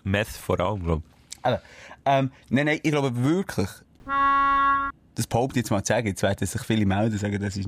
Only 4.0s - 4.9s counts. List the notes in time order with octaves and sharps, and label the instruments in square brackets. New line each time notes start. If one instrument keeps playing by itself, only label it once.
[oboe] C#4